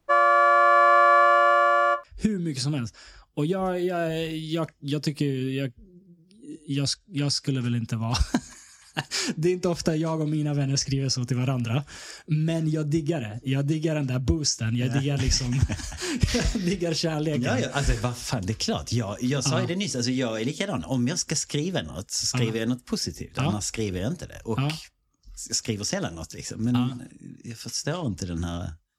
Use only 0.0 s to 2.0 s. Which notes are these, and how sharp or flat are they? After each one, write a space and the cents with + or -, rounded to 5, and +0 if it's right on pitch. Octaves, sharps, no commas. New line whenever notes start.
F4 +0 D5 -35